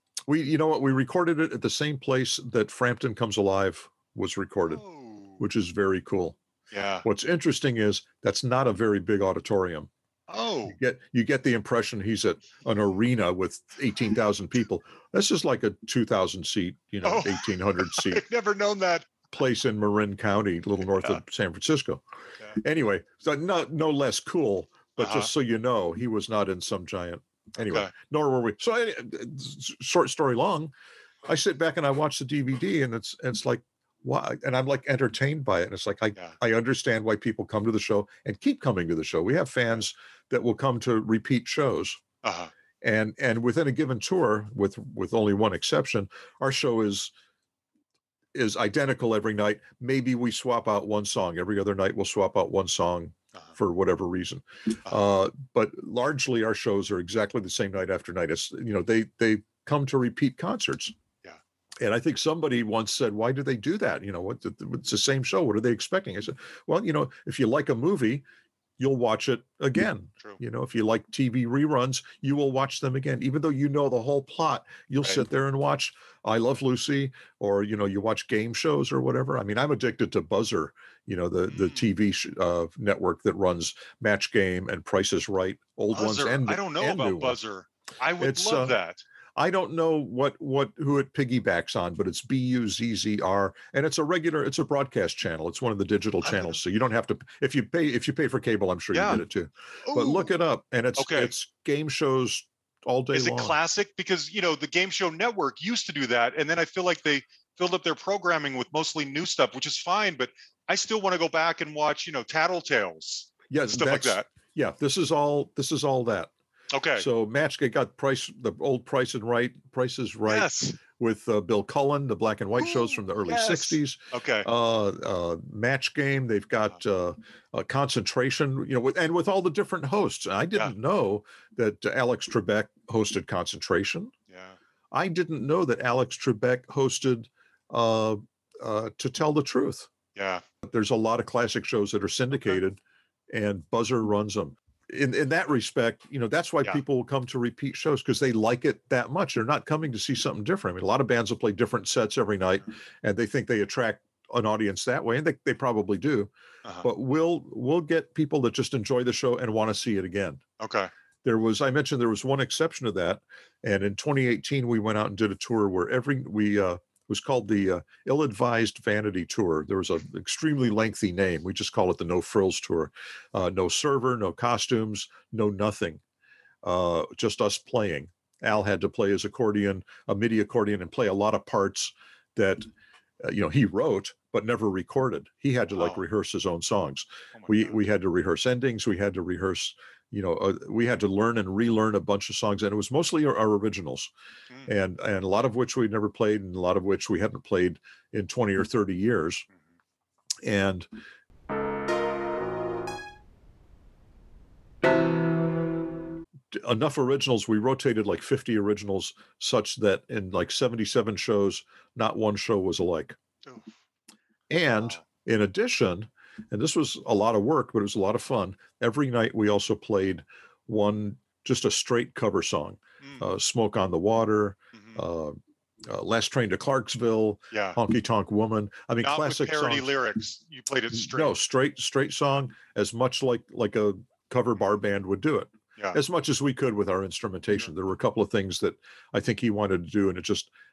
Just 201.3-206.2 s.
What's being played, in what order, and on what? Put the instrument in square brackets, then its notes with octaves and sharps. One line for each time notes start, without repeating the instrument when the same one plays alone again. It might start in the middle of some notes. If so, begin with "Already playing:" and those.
[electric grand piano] C#2 D#4 A4
[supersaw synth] F4 A#4 D#5
[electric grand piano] A1 F#4
[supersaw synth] G#5
[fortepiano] C2 C3 A5 [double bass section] E3 [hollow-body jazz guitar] F#4 C5 E5